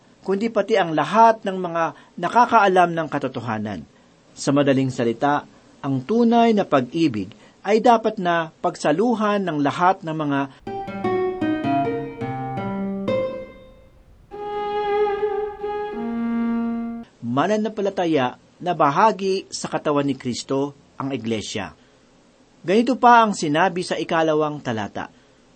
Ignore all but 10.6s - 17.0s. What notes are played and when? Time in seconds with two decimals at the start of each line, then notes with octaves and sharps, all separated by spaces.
10.67 G4
10.87 G3
11.04 F#4
11.41 D#4
11.64 C#3
11.85 A#4
12.21 C3
12.57 G3
13.08 C5
14.36 G#4
15.61 G#4
15.98 A#3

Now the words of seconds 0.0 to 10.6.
kundi pati ang lahat ng mga nakakaalam ng katotohanan. Sa madaling salita, ang tunay na pag-ibig ay dapat na pagsaluhan ng lahat ng mga